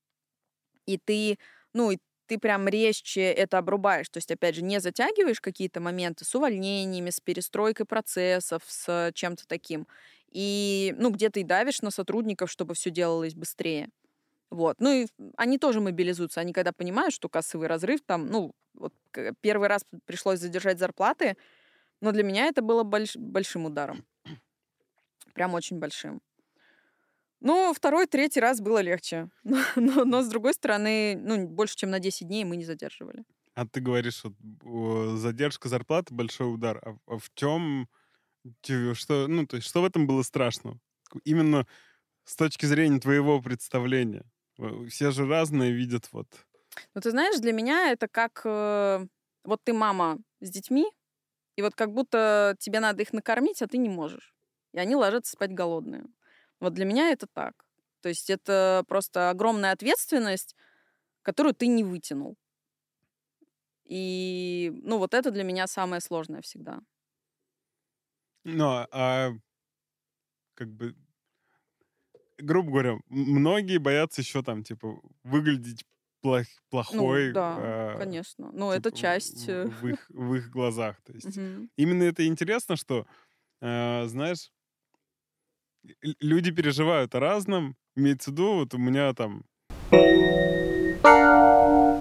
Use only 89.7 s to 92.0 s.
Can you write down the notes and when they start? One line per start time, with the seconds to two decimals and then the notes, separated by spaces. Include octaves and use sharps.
89.92 E3 F#3 A#6
91.04 D4 A#4 F5 F#5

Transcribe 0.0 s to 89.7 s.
И ты, ну, и ты прям резче это обрубаешь. То есть, опять же, не затягиваешь какие-то моменты с увольнениями, с перестройкой процессов, с чем-то таким. И, ну, где ты давишь на сотрудников, чтобы все делалось быстрее. Вот. Ну и они тоже мобилизуются. Они когда понимают, что кассовый разрыв там, ну, вот первый раз пришлось задержать зарплаты, но для меня это было больш- большим ударом. Прям очень большим. Ну, второй, третий раз было легче. Но, но- но, с другой стороны, ну, больше, чем на 10 дней мы не задерживали. А ты говоришь, вот, задержка зарплаты большой удар. А, а в чем что, ну, то есть, что в этом было страшного? Именно с точки зрения твоего представления. Э, Все же разные видят вот. Ну, ты знаешь, для меня это как... э, вот ты мама с детьми, и вот как будто тебе надо их накормить, а ты не можешь. И они ложатся спать голодные. Вот для меня это так. То есть это просто огромная ответственность, которую ты не вытянул. И, ну, вот это для меня самое сложное всегда. Ну, а- а как бы, грубо говоря, многие боятся еще там, типа, выглядеть плох- Ну, плохой. да, а, конечно. Ну, типа, это в- часть... э, В, в их, в их глазах. То есть именно это интересно, что, э, знаешь, люди переживают о разном. Имеется в виду, вот у меня там,